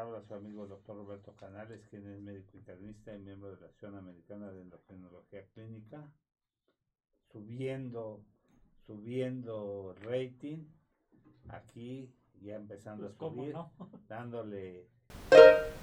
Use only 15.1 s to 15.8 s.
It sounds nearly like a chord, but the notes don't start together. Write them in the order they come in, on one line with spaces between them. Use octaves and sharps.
C5 D#5 A#4